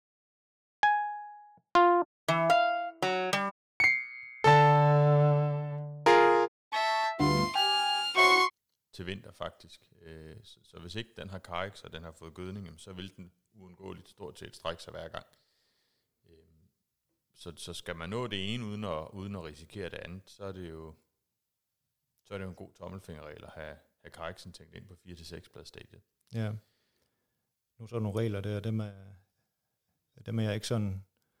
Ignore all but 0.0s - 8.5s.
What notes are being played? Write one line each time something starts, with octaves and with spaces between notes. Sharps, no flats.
G#5
F4
E3
F5
F#3
G3
C7 C#7
D3 A4 A5
F4 G#4 A#4
E5 A5 C#6 G6 A#6
D2 G2 B3 F4 C6
G4 G#5 F6
C#4 E4 F#4 C5 C6 C#6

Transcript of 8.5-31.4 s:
til vinter faktisk. Øh, så, så hvis ikke den har kariks, og den har fået gødning, så vil den uundgåeligt stort set strække sig hver gang. Øh, så, så skal man nå det ene uden at, uden at risikere det andet, så er det jo så er det jo en god tommelfingerregel at have, have kariksen tænkt ind på 4-6 bladstadiet. Ja. Nu så er nogle regler der, dem er, dem er jeg ikke sådan